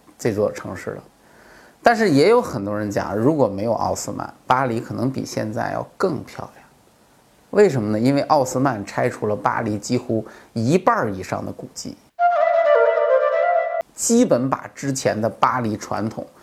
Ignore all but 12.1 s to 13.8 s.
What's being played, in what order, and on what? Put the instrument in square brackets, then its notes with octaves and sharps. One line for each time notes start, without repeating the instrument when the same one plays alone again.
[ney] F5
F5
D5
E5
E5
D5
A#4
E5
D5
C5
D5
E5
F5
E5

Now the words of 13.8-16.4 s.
基本把之前的巴黎传统